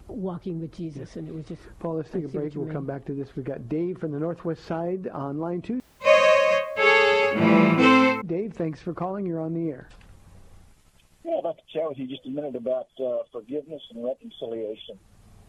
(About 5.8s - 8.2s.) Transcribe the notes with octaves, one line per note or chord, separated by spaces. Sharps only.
C5 C#5 D#5
G#4 A4 C#5
A2 E3 F3 G3
C4 A4 C5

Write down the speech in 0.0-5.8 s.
walking with Jesus. And it was just, Paul, let's take I a break. We'll mean. come back to this. We've got Dave from the Northwest Side on line two.